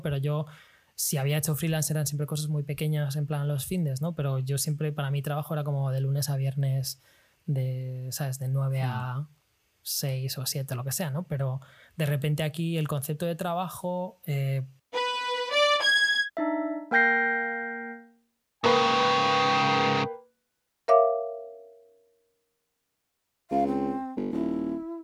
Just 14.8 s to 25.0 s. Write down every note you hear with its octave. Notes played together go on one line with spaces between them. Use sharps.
B4
D5
G#6
D4 D#4 E5
A#3 A#4 G5 G6 A#6 C7
G#2 C#3 A#3 B4 G5
A#4 C#5 E5 F5 D6
C#2 F5
C4
G1
D#1 E4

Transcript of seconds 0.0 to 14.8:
Pero yo, si había hecho freelance, eran siempre cosas muy pequeñas, en plan los fines, ¿no? Pero yo siempre, para mi trabajo era como de lunes a viernes, de, ¿sabes? De 9 a, mm seis o siete, lo que sea, ¿no? Pero de repente aquí el concepto de trabajo eh,